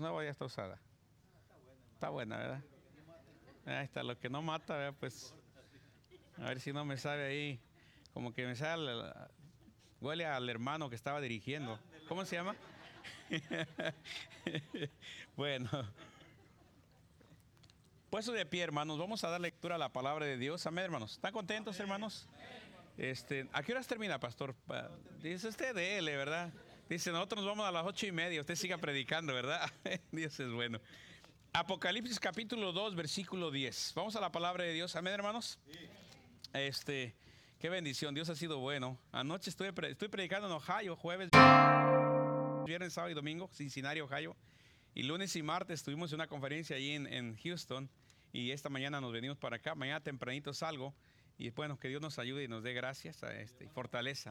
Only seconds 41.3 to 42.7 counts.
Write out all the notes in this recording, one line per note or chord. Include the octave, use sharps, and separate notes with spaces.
D3 A3 A#3 C4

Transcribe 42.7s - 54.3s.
viernes, sábado y domingo, Cincinnati, Ohio. Y lunes y martes estuvimos en una conferencia allí en, Houston. Y esta mañana nos venimos para acá. Mañana tempranito salgo. Y bueno, que Dios nos ayude y nos dé gracias a este, y fortaleza.